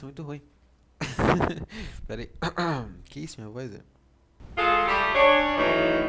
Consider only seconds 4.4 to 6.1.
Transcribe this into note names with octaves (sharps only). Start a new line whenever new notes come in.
G#3 F4 G#4 A4
G3 A3 G4
C#4 D4 C#5
D#3 E3 F#3 A3 D#4